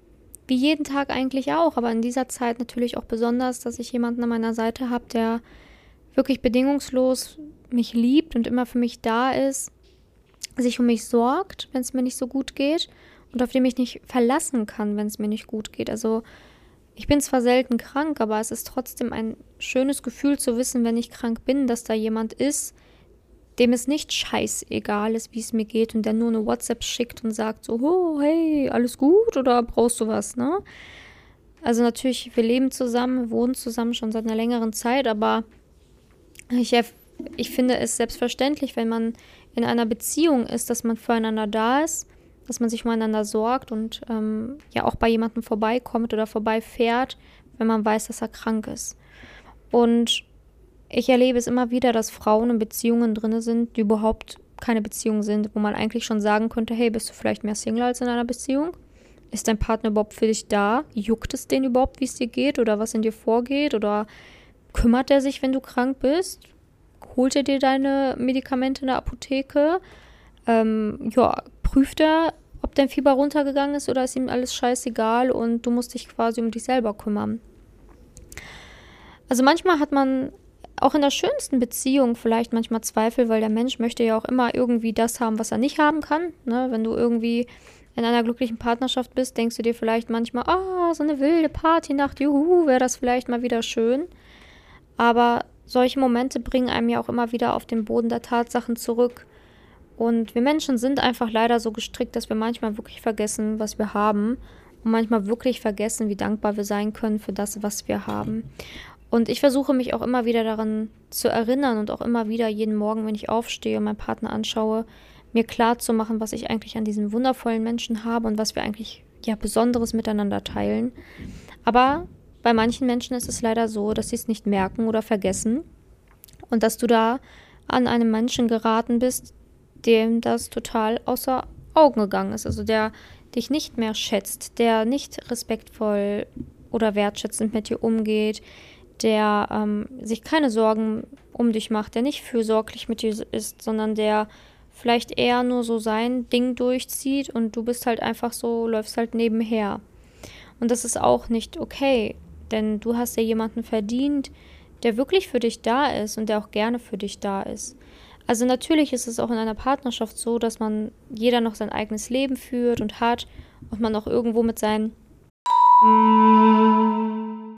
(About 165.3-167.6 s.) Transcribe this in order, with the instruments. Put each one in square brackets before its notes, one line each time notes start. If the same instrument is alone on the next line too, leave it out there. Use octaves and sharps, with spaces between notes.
[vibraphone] A#5 B5
[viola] A3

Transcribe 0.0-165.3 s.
wie jeden Tag eigentlich auch, aber in dieser Zeit natürlich auch besonders, dass ich jemanden an meiner Seite habe, der wirklich bedingungslos mich liebt und immer für mich da ist, sich um mich sorgt, wenn es mir nicht so gut geht und auf dem ich nicht verlassen kann, wenn es mir nicht gut geht. Also ich bin zwar selten krank, aber es ist trotzdem ein schönes Gefühl zu wissen, wenn ich krank bin, dass da jemand ist, dem es nicht scheißegal ist, wie es mir geht und der nur eine WhatsApp schickt und sagt so, oh, hey, alles gut oder brauchst du was, ne? Also natürlich, wir leben zusammen, wohnen zusammen schon seit einer längeren Zeit, aber ich, ich finde es selbstverständlich, wenn man in einer Beziehung ist, dass man füreinander da ist, dass man sich umeinander sorgt und ähm, ja auch bei jemandem vorbeikommt oder vorbeifährt, wenn man weiß, dass er krank ist. Und ich erlebe es immer wieder, dass Frauen in Beziehungen drin sind, die überhaupt keine Beziehung sind, wo man eigentlich schon sagen könnte, hey, bist du vielleicht mehr Single als in einer Beziehung? Ist dein Partner überhaupt für dich da? Juckt es den überhaupt, wie es dir geht oder was in dir vorgeht? Oder Kümmert er sich, wenn du krank bist? Holt er dir deine Medikamente in der Apotheke? Ähm, ja, prüft er, ob dein Fieber runtergegangen ist oder ist ihm alles scheißegal und du musst dich quasi um dich selber kümmern. Also manchmal hat man auch in der schönsten Beziehung vielleicht manchmal Zweifel, weil der Mensch möchte ja auch immer irgendwie das haben, was er nicht haben kann. Ne? Wenn du irgendwie in einer glücklichen Partnerschaft bist, denkst du dir vielleicht manchmal, ah, oh, so eine wilde Partynacht, juhu, wäre das vielleicht mal wieder schön. Aber solche Momente bringen einem ja auch immer wieder auf den Boden der Tatsachen zurück. Und wir Menschen sind einfach leider so gestrickt, dass wir manchmal wirklich vergessen, was wir haben und manchmal wirklich vergessen, wie dankbar wir sein können für das, was wir haben. Und ich versuche mich auch immer wieder daran zu erinnern und auch immer wieder jeden Morgen, wenn ich aufstehe und meinen Partner anschaue, mir klar zu machen, was ich eigentlich an diesen wundervollen Menschen habe und was wir eigentlich ja Besonderes miteinander teilen. Aber bei manchen Menschen ist es leider so, dass sie es nicht merken oder vergessen und dass du da an einen Menschen geraten bist, dem das total außer Augen gegangen ist, also der dich nicht mehr schätzt, der nicht respektvoll oder wertschätzend mit dir umgeht, der ähm, sich keine Sorgen um dich macht, der nicht fürsorglich mit dir ist, sondern der vielleicht eher nur so sein Ding durchzieht und du bist halt einfach so, läufst halt nebenher. Und das ist auch nicht okay. Denn du hast ja jemanden verdient, der wirklich für dich da ist und der auch gerne für dich da ist. Also natürlich ist es auch in einer Partnerschaft so, dass man jeder noch sein eigenes Leben führt und hat und man auch irgendwo mit seinen